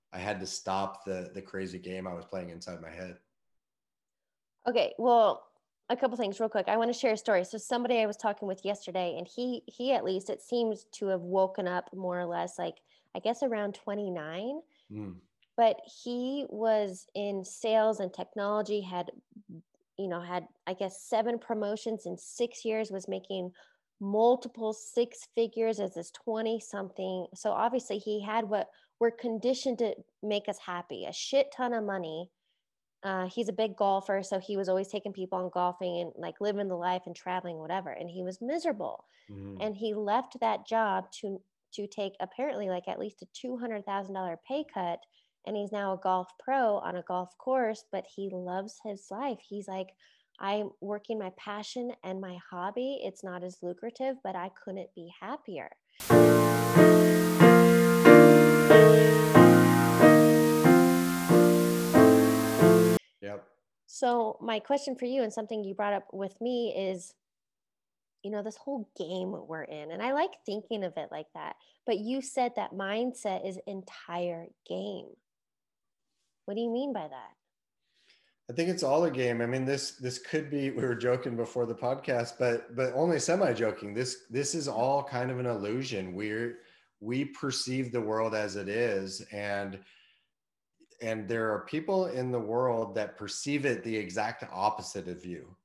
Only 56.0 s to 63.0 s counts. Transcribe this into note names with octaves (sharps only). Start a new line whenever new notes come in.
A#2 F3 A3 D4
F3 A3 D#4
F3 A#3 F4
D#3 A#3 D4 F4
D#3 A3 D#4
A#2 F3 C4 D#4
D#3 A#3 D#4
F3 C4 F4
F3 A#3 D4 F4
A2 A3 C4 D#4
A2 F3 A3